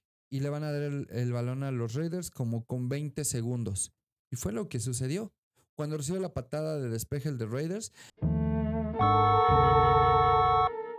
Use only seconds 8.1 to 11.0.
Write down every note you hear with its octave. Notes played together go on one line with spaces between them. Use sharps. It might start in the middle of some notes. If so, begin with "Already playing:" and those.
D#2 D#3 F3 A3
G#1 G#2 D4 A4 A#4 F#5 C#6 E6
G1 D2 C3